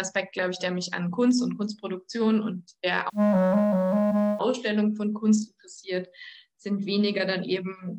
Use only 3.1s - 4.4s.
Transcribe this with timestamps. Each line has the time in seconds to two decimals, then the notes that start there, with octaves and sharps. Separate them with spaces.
3.15 G#3
3.34 F#3
3.54 G#3
3.73 F#3
3.93 G#3
4.12 G#3